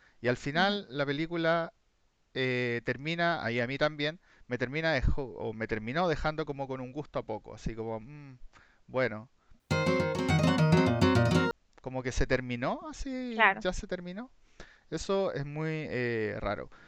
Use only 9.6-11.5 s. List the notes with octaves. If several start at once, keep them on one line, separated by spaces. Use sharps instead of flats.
D#3 C5
F#3 C4
D#3
F#3 C4
D#3 F#5
D#5
F#3 C4 F#5
D#3 D#5
F#3 C4
A#2
F#3 C4
A#2 D#5
D#5
F#3 C4 A#4